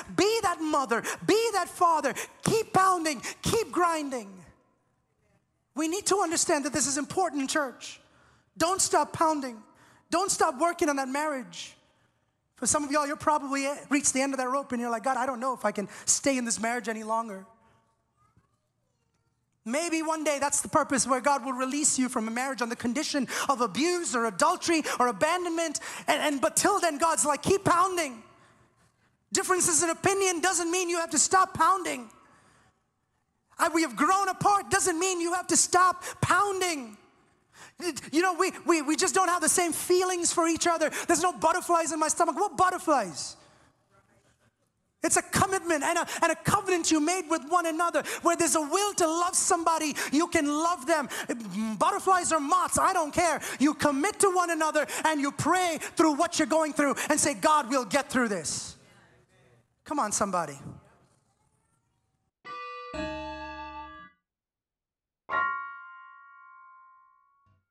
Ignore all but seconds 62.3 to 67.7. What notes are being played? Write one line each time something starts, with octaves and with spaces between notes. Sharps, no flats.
B4 D6 B6
C#2 D#4 A5 F#6 G#6 F#7
C6 C#6 F6 A#6